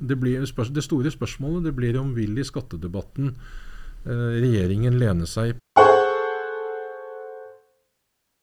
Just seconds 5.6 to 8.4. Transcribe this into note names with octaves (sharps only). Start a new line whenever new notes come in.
G#4 A4 C5 F#5 C#6